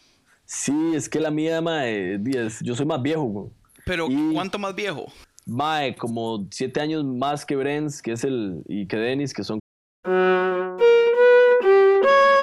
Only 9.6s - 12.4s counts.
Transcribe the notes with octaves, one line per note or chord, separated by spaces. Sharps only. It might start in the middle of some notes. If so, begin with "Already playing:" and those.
F#3
A#4
B4
G4
C#5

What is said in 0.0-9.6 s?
Sí, es que la mía, mae, 10, yo soy más viejo, güey. Pero, Y- ¿cuánto más viejo? Mae, como siete años más que Brens, que es el, y que Denis, que son